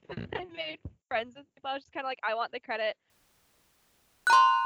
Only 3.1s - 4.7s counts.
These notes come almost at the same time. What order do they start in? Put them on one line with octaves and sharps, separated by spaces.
F#6 A#5 C6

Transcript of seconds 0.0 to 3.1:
I made friends with people. I was just kind of like i want the credit.